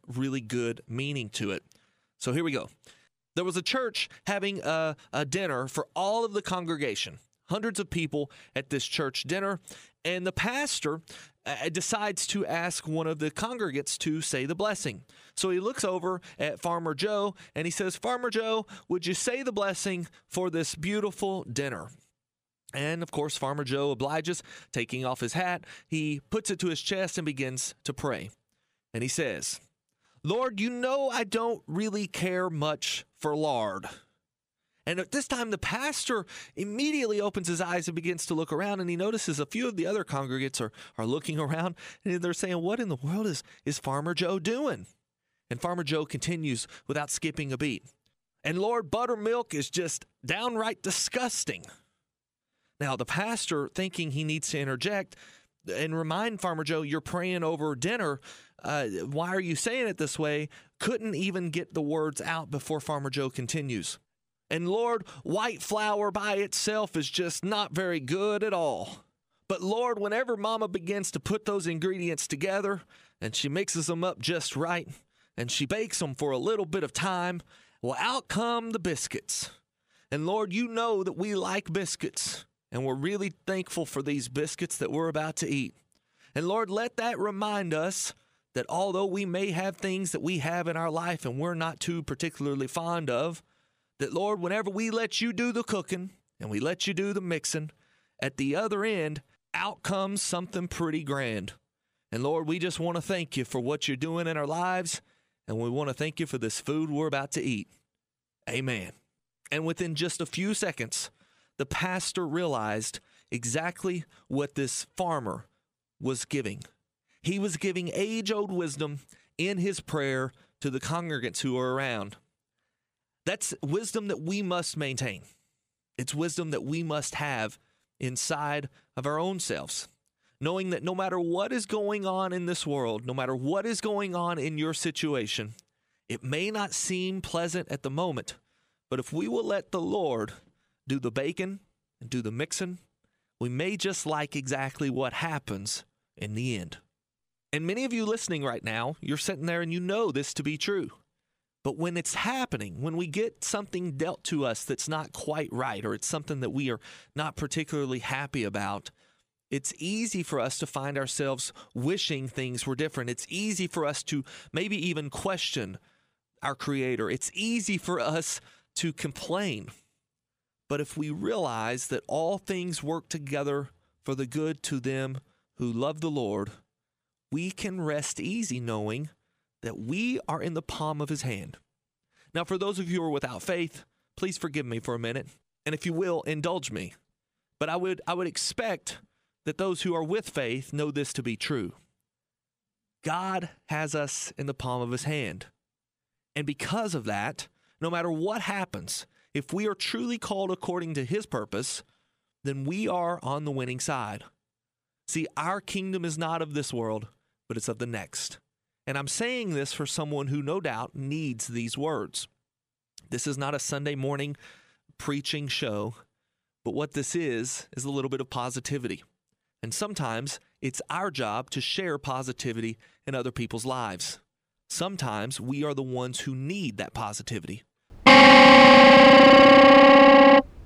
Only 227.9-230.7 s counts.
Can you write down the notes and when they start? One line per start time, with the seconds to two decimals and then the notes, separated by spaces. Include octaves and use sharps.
228.07 C4 C#4